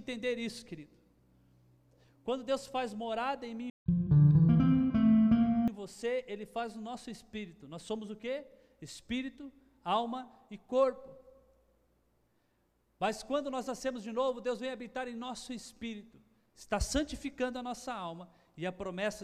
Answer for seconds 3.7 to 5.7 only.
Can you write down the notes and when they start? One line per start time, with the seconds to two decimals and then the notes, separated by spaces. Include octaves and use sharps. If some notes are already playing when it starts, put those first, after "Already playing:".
3.88 F3
4.11 D3
4.35 E3
4.49 A#3
4.60 C4
4.94 A3
5.31 A#3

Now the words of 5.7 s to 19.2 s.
e você, Ele faz no nosso espírito. Nós somos o que? Espírito, alma e corpo. Mas quando nós nascemos de novo, Deus vem habitar em nosso espírito, está santificando a nossa alma e a promessa